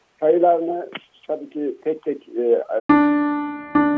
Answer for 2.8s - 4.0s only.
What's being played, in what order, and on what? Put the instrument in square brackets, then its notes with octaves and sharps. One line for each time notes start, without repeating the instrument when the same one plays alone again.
[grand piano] D4
D4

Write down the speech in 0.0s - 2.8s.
sayılarını tabii ki tek tek e,